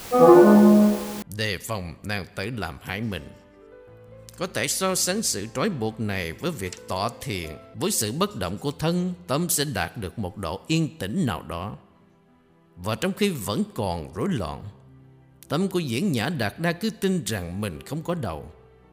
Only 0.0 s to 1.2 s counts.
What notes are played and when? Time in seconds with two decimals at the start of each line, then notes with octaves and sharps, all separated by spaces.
0.12 B3
0.19 E3
0.27 F4
0.35 D4
0.42 G#3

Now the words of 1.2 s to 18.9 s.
Đề phòng nàng tự làm hại mình. Có thể so sánh sự trói buộc này Với việc tỏ thiền Với sự bất động của thân, Tâm sẽ đạt được một độ yên tĩnh nào đó. Và trong khi vẫn còn rối loạn, Tâm của diễn nhã đạt đa cứ tin rằng mình không có đầu,